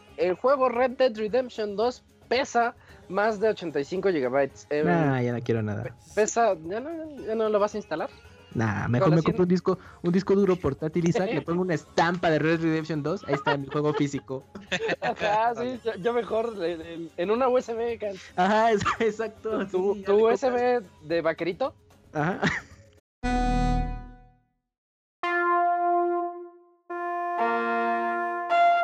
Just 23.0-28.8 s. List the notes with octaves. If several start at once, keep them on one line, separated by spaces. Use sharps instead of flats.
D#1 B3
F4
F4
A#3
F5